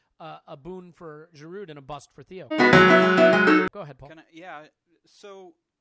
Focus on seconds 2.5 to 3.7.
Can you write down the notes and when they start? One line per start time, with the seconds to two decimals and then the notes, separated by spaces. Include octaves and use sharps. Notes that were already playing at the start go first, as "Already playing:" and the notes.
Already playing: D#4
2.58 G#3 B3 F#4 B4
2.73 F#3 G#3
2.88 B3 E4
3.02 G#3
3.17 B3 E4
3.33 G#3
3.47 D#4 A4 C#5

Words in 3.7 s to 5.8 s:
Go ahead, Paul. I, yeah. So,